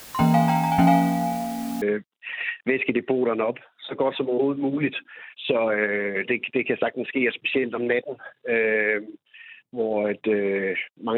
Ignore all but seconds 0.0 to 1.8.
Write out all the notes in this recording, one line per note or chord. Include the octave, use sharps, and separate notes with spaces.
C6
E3 A#3 C#4 G5 A#5
F5 G#5
G5 A#5
A#5
G#5
F3 A#3 C#4 G5
F5 G#5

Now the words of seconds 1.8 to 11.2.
øh, væskedepoterne op så godt som overhovedet muligt. Så øh, det, det kan sagtens ske, specielt om natten, øh, hvor at, øh, mange